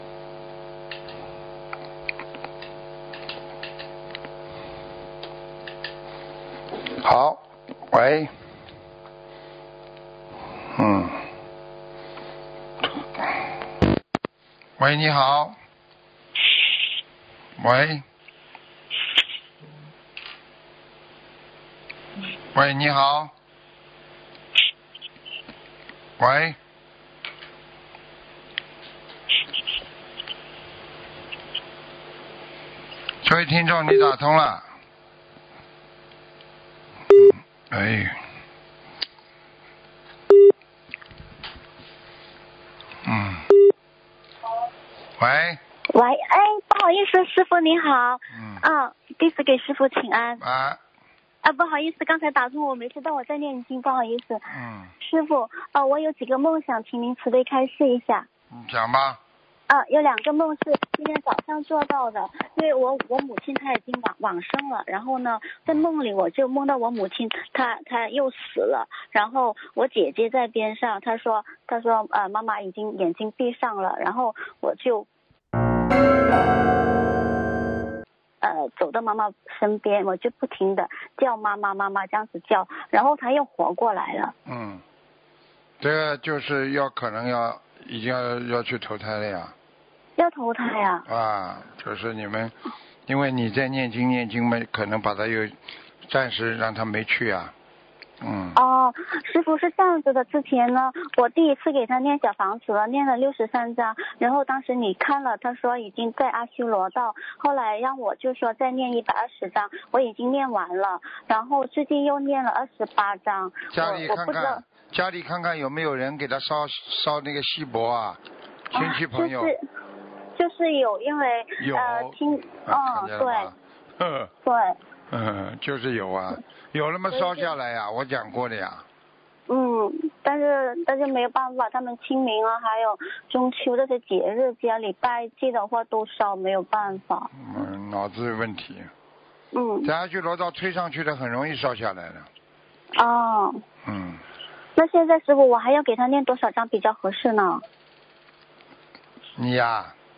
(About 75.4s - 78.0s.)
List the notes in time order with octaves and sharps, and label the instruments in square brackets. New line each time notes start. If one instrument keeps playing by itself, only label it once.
[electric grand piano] A#1
[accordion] D#2 A2 G6 [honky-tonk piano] C4 E6 C7 [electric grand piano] C#5 F#5
[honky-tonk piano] F#1 F#5 [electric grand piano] A#4 C5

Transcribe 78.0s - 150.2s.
呃走到妈妈身边，我就不停的叫妈妈妈妈这样子叫，然后她又活过来了。嗯，这个就是要可能要已经要要去投胎了呀。要投胎呀、啊，就是你们，因为你在念经念经嘛，可能把他又暂时让他没去啊。嗯。哦，师傅是这样子的，之前呢，我第一次给他念小房子了，念了六十三章，然后当时你看了，他说已经在阿修罗道，后来让我就说再念一百二十章，我已经念完了，然后最近又念了二十八章，家里看看，家里看看有没有人给他烧烧那个锡箔啊，亲戚朋友。啊就是就是有，因为有呃亲，啊，嗯对见了吗？呵 对，嗯，就是有啊，有那么烧下来呀、我讲过的呀。嗯，但是但是没有办法，他们清明啊，还有中秋这些节日，家里拜祭的话都烧，没有办法，嗯，脑子有问题，嗯，在阿修罗道推上去的很容易烧下来的。哦。嗯，那现在师傅，我还要给他念多少张比较合适呢？你呀、